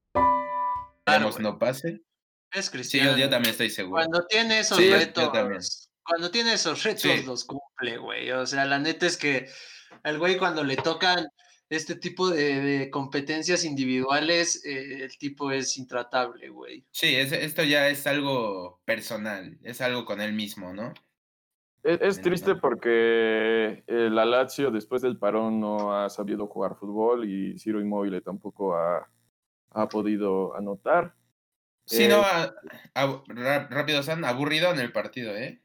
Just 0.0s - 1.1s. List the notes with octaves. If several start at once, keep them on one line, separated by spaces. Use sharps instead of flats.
D5 B5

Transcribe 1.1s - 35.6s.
Esperemos no pase. Es Cristiano. Sí, yo, también estoy seguro. Cuando tiene esos retos cuando tiene esos retos los cumple, güey. O sea, la neta es que al güey cuando le tocan este tipo de, competencias individuales, eh, el tipo es intratable, güey. Sí, esto ya es algo personal, es algo con él mismo, ¿no? Es, triste porque la Lazio después del parón no ha sabido jugar fútbol y Ciro Inmóvil tampoco ha, ha podido anotar. Sí, no, eh, rápido, San, aburrido en el partido, ¿eh?